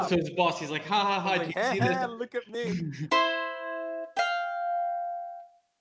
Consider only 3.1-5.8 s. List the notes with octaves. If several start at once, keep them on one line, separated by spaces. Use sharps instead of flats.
E4 C5 C6
F5 G5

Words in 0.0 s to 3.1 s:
office to his boss. He's like, "Ha ha ha! Like, hey, hey, look at me!